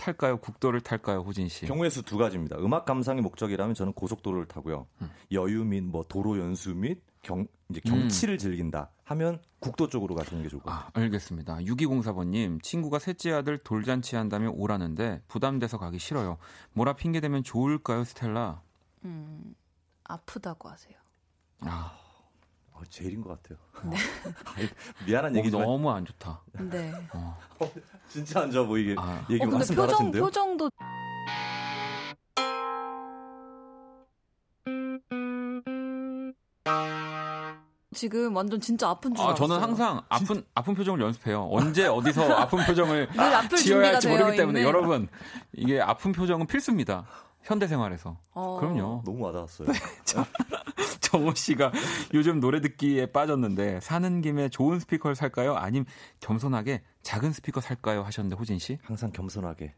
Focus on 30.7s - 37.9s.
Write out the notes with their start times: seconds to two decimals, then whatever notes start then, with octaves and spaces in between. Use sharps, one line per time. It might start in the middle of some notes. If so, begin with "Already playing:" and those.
30.80 B1 A#5
31.27 D3 B3 G#5
31.74 G#4
32.37 C4 A#4 G#5 C6
34.67 C4
35.11 B3
35.67 C4
36.66 D#3 D#4 G5 C#6 D#6 E6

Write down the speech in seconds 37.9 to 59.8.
지금 완전 진짜 아픈 줄 아, 알았어요. 저는 항상 아픈 진짜? 아픈 표정을 연습해요. 언제 어디서 아픈 표정을 지어야 할지 모르기 때문에 여러분 이게 아픈 표정은 필수입니다. 현대 생활에서. 어. 그럼요. 너무 와닿았어요. 네, 정호 씨가 요즘 노래 듣기에 빠졌는데 사는 김에 좋은 스피커를 살까요? 아님 겸손하게 작은 스피커 살까요? 하셨는데 호진 씨? 항상 겸손하게